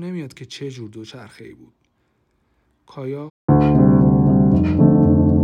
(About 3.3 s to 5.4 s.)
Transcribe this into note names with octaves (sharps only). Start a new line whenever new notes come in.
D2
C3 G3
D2
C3 G3
F1
F2 D3 A3
F1